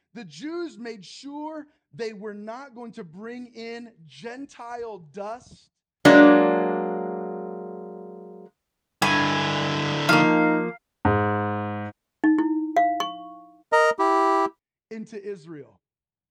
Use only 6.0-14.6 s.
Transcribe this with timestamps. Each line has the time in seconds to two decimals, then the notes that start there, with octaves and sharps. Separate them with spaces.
6.05 F#3 G#3 A#3 D4
9.02 G2 D3 E4 G#5
10.09 F3 A#3 D#4 F5
11.05 G#2
12.24 D#4
12.38 E4
12.77 F5
13.00 C#6
13.73 A#4 D#5 A#5
13.99 E4 G4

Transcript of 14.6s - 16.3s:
into Israel.